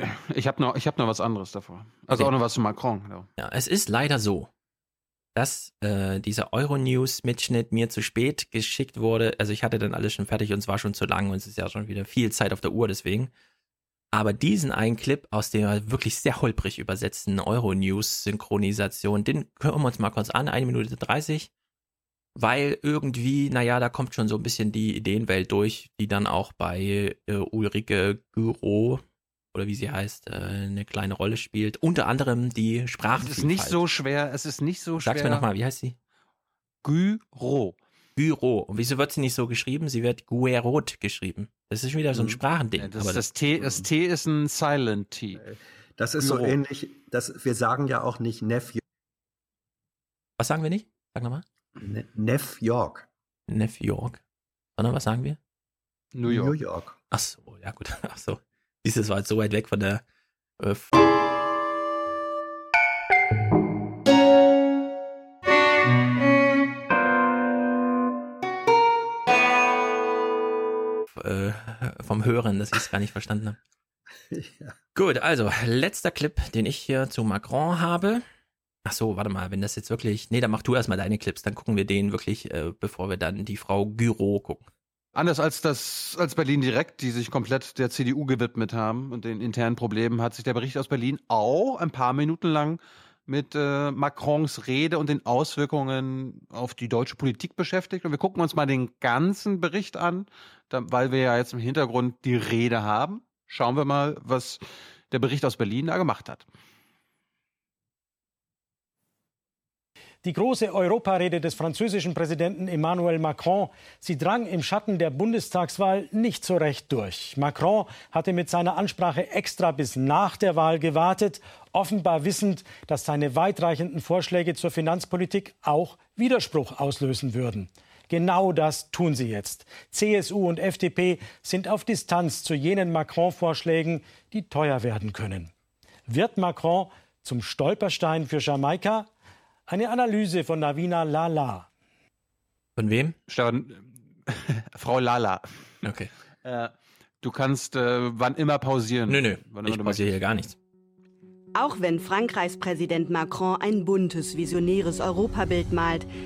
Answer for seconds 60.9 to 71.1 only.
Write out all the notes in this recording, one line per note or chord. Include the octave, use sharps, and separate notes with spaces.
E4 G#4 D5 A5 C6 D6
F5 A5 F#6 C#7 D7
G4 F#5 C7
A2
E3 G#3 D#4 F#4
C#4 C#5 F#5 A#5
D4 F#4
B2
C#4
B3 D4 F4 A#4 C5
F#4
A#4
A2 B3